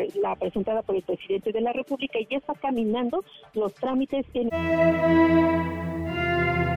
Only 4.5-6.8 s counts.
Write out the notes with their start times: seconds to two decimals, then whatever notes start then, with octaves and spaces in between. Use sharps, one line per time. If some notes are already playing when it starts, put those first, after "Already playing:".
Already playing: F2 E3 E4 E5
4.98 E4 E5
6.07 E2 C3 F3 F4 F5